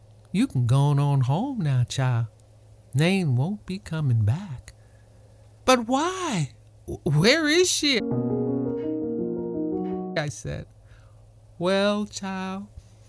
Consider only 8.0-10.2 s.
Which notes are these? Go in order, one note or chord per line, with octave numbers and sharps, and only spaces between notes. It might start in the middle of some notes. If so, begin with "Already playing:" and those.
Already playing: A#3 C#4
B2
G#4
C#4
A#4
D#4
A#3
F3
A#4
D#4
F#3
F#4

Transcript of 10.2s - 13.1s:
I said. Well, child,